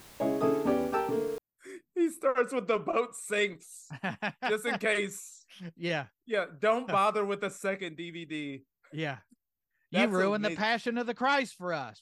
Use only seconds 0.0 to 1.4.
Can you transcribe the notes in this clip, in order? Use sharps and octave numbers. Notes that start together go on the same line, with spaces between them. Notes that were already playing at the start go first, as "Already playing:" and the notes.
C#3 G#3 E4 G#4 C#5
D3 C#4 E4 G#4 A4 D#6
E2 B3 C#4 G4 D5 G5
G4 A#4 G5 A5 E6
D3 A3 A#3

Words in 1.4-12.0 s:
He starts with the boat sinks, just in case. yeah, Yeah, don't bother with the second DVD. yeah. You That's ruined the passion of the Christ for us.